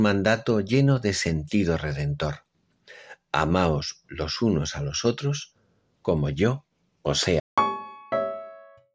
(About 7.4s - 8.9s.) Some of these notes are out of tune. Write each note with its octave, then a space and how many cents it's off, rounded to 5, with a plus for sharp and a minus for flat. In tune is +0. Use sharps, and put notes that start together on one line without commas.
G#5 +40 C#6 +10
C#5 +0 E5 -10